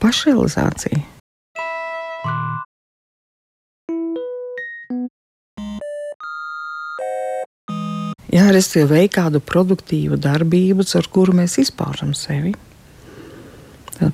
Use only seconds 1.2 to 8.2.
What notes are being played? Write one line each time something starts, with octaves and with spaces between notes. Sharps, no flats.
E5 B5 E7
A#2 D#3 C6 D6 F#6
E4
B4
A#6
B3
B1 G#3
D5
D#6 F6
C5 D#5 F#5
E3 G#3 D#6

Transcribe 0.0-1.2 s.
pašrealizācija